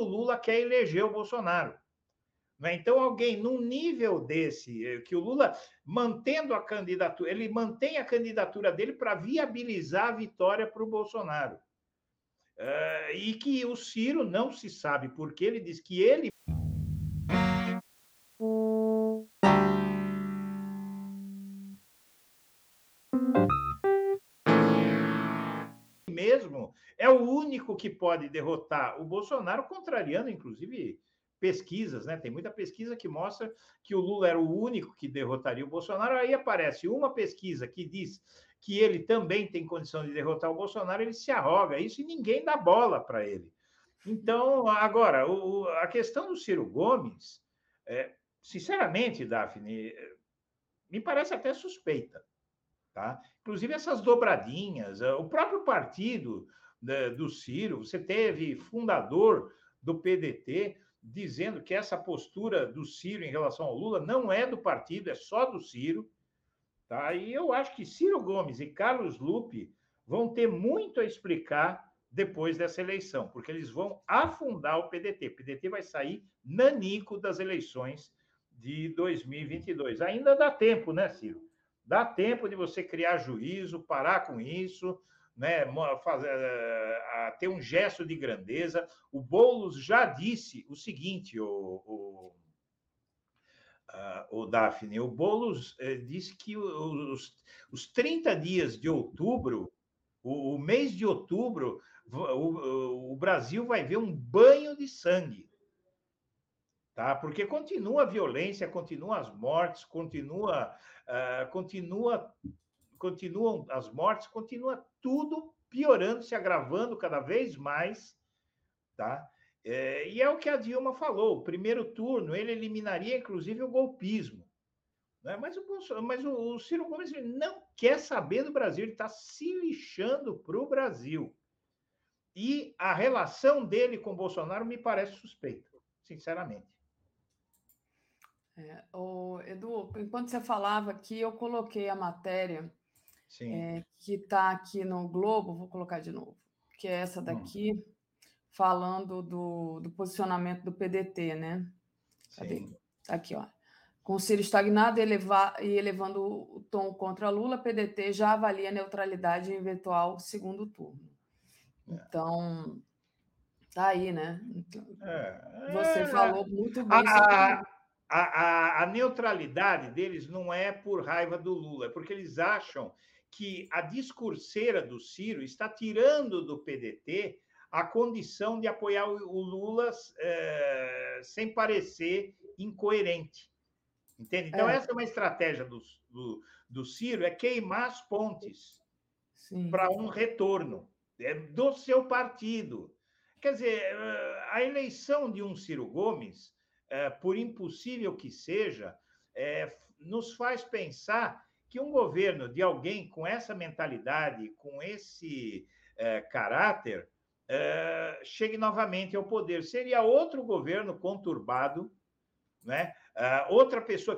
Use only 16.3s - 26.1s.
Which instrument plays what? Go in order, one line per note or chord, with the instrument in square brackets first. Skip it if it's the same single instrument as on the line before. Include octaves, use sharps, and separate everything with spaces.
[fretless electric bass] G1 D#2
[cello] F#3 A#3
[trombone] A3
[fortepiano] D2 G4 A#5 [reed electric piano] G3
[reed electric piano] B3 C4
G#2 F#3 D4 G4 C5 F5
C#2 D#6 E6
G4
[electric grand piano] A#2 D#3 E3 A3 C#4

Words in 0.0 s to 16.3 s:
Lula quer eleger o Bolsonaro. Né? Então, alguém num nível desse, eh, que o Lula, mantendo a candidatura, ele mantém a candidatura dele para viabilizar a vitória para o Bolsonaro. Uh, e que o Ciro não se sabe, porque ele diz que ele